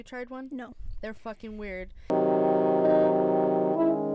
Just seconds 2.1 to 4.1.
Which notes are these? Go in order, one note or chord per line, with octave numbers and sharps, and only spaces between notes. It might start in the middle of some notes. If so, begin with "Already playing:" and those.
Already playing: C3 D#3 F#3
D#4
D#3 G#3 C#4 E4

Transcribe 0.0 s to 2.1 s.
tried one? No. They're fucking weird.